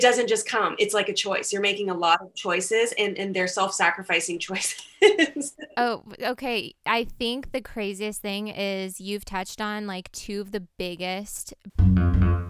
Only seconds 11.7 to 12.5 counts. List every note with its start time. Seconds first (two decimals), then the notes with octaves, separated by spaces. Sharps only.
11.79 F#2
11.96 F2
12.14 F#2
12.21 F2